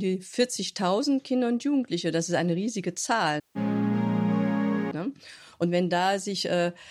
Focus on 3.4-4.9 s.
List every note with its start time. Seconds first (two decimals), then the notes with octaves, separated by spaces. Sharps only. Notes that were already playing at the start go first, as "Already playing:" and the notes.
3.55 A#2 F3 G#3 C#4 G#4
3.92 A#4
4.28 C#5